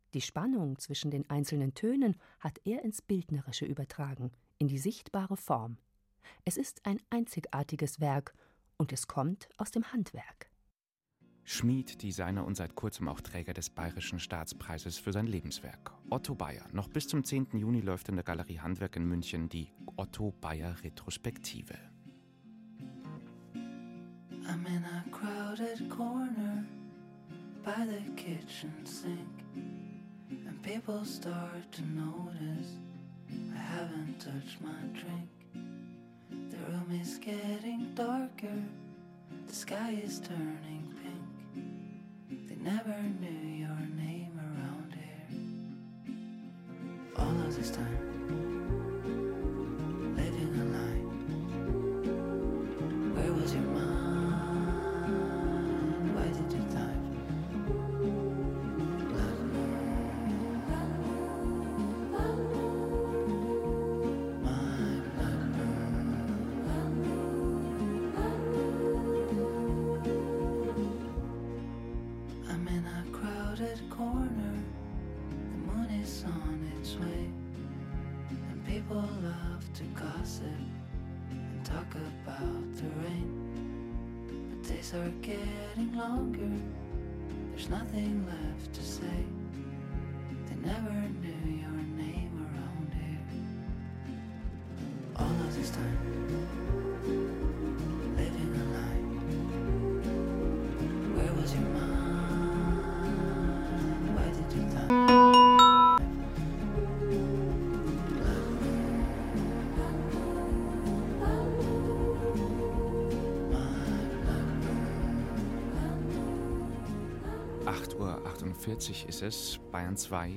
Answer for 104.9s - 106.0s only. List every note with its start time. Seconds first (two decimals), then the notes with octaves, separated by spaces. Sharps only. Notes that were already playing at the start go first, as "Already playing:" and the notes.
Already playing: B3
105.08 B3 B5
105.34 B5
105.59 E6